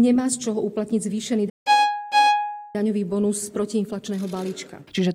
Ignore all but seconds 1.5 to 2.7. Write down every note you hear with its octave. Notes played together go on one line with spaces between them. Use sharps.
G#5
G#5